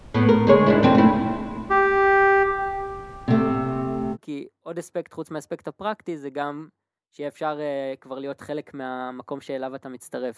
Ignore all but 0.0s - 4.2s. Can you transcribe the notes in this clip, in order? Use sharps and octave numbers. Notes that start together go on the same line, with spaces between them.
A2 B3
A#4
D2 G#3 C#5
G#2 D4 E4
F2 C4
A3 E4
G4
C3 A3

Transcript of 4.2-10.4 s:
כי עוד אספקט חוץ מהאספקט הפרקטי זה גם שיהיה אפשר אה, כבר להיות חלק מהמקום שאליו אתה מצטרף.